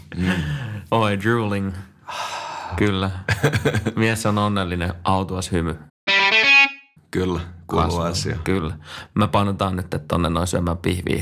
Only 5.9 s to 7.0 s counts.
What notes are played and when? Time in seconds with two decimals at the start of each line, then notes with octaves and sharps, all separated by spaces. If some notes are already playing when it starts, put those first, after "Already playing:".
6.08 G3
6.20 G3
6.32 A3
6.44 C#4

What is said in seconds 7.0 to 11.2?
Kyllä, kuuluu asia. Kyllä. Me painotaan nyt, että tonne noin syömään pihviä.